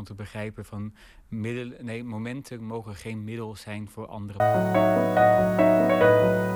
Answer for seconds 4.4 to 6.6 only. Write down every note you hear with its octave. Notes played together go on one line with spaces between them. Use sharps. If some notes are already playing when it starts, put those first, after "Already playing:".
Already playing: A2 D#5 F#5
F#3
D#4 C#5 E5
B3
A2 D#5 F#5
F#3
D#4 C#5 E5
B3
C#5
A2 B4 D#5
F#3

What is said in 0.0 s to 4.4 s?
te begrijpen van middel, nee, momenten mogen geen middel zijn voor andere